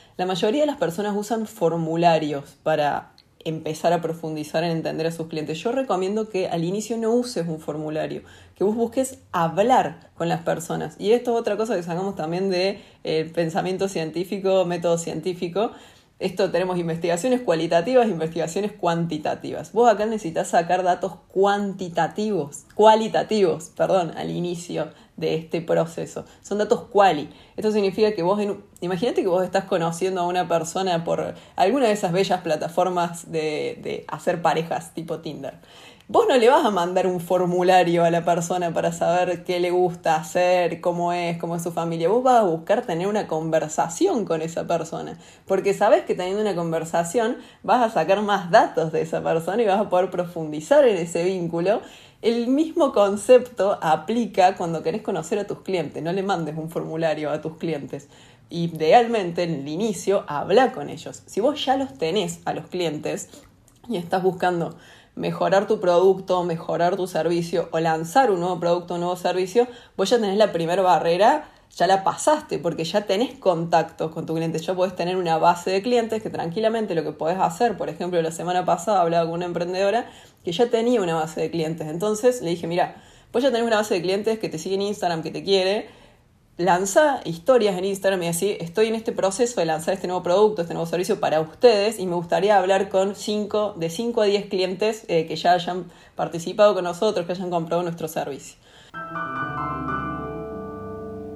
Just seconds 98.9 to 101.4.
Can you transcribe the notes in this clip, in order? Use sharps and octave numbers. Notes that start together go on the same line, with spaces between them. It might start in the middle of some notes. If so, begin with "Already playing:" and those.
E3 E6 G6
E3 D6 F#6
C3
D6 F#6
D2
E3 C6 E6
C3
G3 D6 F#6
E3
A3
E3
G2
G2
A3
G2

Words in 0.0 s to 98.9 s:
la mayoría de las personas usan formularios para empezar a profundizar en entender a sus clientes. Yo recomiendo que al inicio no uses un formulario, que vos busques hablar con las personas. Y esto es otra cosa que sacamos también de eh, pensamiento científico, método científico. Esto tenemos investigaciones cualitativas, investigaciones cuantitativas. Vos acá necesitas sacar datos cuantitativos, cualitativos, perdón, al inicio de este proceso. Son datos quali. Esto significa que vos, imagínate que vos estás conociendo a una persona por alguna de esas bellas plataformas de, de hacer parejas tipo Tinder. Vos no le vas a mandar un formulario a la persona para saber qué le gusta hacer, cómo es, cómo es su familia. Vos vas a buscar tener una conversación con esa persona. Porque sabes que teniendo una conversación vas a sacar más datos de esa persona y vas a poder profundizar en ese vínculo el mismo concepto aplica cuando querés conocer a tus clientes. No le mandes un formulario a tus clientes. Idealmente, en el inicio, habla con ellos. Si vos ya los tenés a los clientes y estás buscando mejorar tu producto, mejorar tu servicio o lanzar un nuevo producto, un nuevo servicio, vos ya tenés la primera barrera ya la pasaste porque ya tenés contacto con tu cliente, ya podés tener una base de clientes que tranquilamente lo que podés hacer, por ejemplo, la semana pasada hablaba con una emprendedora que ya tenía una base de clientes, entonces le dije, mira, vos ya tenés una base de clientes que te sigue en Instagram, que te quiere, lanza historias en Instagram y así, estoy en este proceso de lanzar este nuevo producto, este nuevo servicio para ustedes y me gustaría hablar con cinco, de 5 a 10 clientes eh, que ya hayan participado con nosotros, que hayan comprado nuestro servicio.